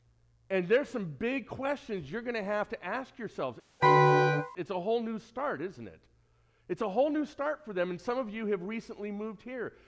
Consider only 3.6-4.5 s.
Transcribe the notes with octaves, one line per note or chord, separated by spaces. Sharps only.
D3 F#4 B4 G5 B5 C6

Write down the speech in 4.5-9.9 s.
It's a whole new start, isn't it? It's a whole new start for them. And some of you have recently moved here.